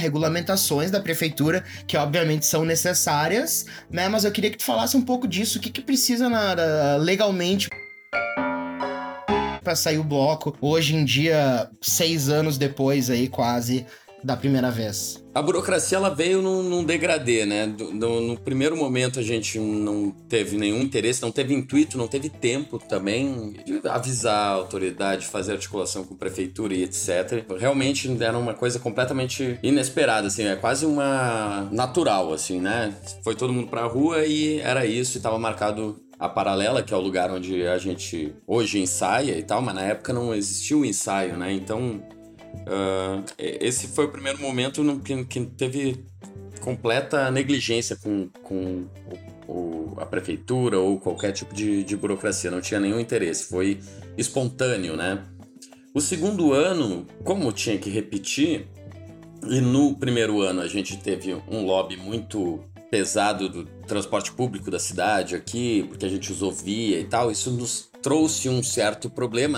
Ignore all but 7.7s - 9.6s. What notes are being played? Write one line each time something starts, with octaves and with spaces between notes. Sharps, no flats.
C7
D5 F5 F6 C#7 D7
F2 D5
C#5 F#5 B5
C#2 G#4 G#5 A5 B5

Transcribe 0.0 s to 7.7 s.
Regulamentações da prefeitura, que obviamente são necessárias, né? Mas eu queria que tu falasse um pouco disso, o que, que precisa na, legalmente